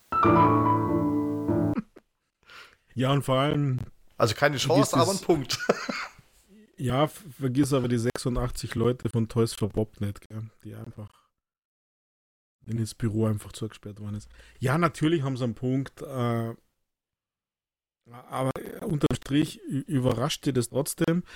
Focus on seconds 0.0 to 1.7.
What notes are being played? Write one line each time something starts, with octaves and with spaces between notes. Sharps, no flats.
E6
A2 E3 A3 D4 D6
B5
C#6
B5
A2 E3 A3 D4
A2 E3 A3 D4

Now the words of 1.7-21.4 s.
ja, und vor allem. Also keine Chance, aber ein Punkt. ja, vergiss aber die 86 Leute von Toys for Bob nicht, gell? die einfach in das Büro einfach zugesperrt worden ist. Ja, natürlich haben sie einen Punkt, äh, aber unterm Strich überrascht dir das trotzdem.